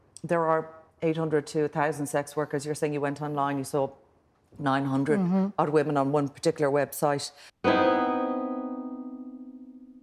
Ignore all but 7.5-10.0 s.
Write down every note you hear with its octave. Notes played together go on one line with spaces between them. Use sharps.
B3 C4 D#4 E4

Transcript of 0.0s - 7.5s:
There are 800 to 1,000 sex workers. You're saying you went online, you saw 900 mm-hmm. odd women on one particular website